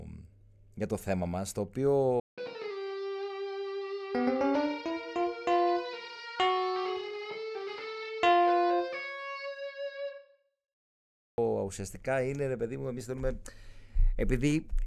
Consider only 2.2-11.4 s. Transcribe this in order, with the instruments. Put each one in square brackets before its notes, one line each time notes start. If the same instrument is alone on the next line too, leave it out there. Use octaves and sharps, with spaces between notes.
[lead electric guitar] B4
A#4
A4
G#4
G4
[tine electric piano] B3
C4
C#4
[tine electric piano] D4 [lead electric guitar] A#4
[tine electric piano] E4
F4
[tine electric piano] F4 [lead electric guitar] B4
[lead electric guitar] A#4
[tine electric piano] F#4 [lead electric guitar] A4
[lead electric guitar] G4
G#4
A4
G4
G#4
A4
[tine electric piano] F4 [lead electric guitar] A#4
[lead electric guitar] B4
C5
C#5